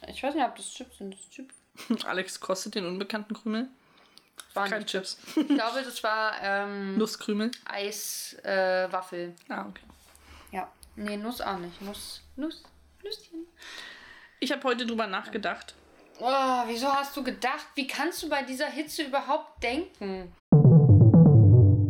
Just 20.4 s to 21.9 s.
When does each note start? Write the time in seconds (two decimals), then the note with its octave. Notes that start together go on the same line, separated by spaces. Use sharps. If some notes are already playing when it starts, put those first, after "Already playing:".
20.52 D3
20.64 B2
20.72 E3
20.77 D3
20.89 G2
21.01 A2
21.14 E3
21.26 D3
21.35 A2
21.44 G2
21.53 B2
21.62 G2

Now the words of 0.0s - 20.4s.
Ich weiß nicht, ob das Chips sind. Das Chips. Alex kostet den unbekannten Krümel. War Kein nicht Chips. Ich glaube, das war ähm, Nusskrümel. Eiswaffel. Äh. Ah, okay. ja. Nee, Nuss auch nicht. Nuss. Nuss. Nüsschen. Ich habe heute drüber nachgedacht. Oh, wieso hast du gedacht, wie kannst du bei dieser Hitze überhaupt denken?